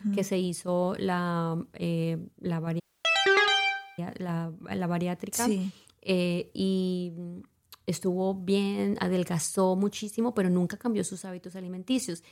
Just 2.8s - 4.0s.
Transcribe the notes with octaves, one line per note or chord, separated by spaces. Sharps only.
E5
G5
G4
G#4
G5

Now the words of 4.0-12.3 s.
la, bariátrica eh, y estuvo bien, adelgazó muchísimo, pero nunca cambió sus hábitos alimenticios.